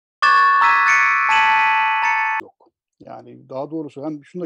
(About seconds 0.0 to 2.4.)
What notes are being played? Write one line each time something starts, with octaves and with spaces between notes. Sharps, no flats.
C#6 D6 F#6 G#6 A6 E7
A#5 E6 G#6 B6 D#7
F#6 A6 C#7 D7
A5 G#6 B6 D#7 E7 F#7
A#5 A6 C#7